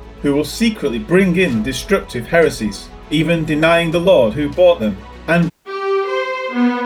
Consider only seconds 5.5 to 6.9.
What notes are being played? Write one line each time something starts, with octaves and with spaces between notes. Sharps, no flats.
G4
C5
B3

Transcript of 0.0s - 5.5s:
who will secretly bring in destructive heresies, even denying the Lord who bought them, and